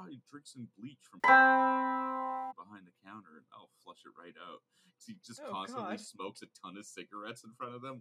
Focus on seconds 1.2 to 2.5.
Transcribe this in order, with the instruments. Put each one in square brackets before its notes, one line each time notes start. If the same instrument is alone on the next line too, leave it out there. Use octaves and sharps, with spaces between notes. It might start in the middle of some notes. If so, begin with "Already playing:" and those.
[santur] C4 B5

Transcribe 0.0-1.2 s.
and drink some bleach from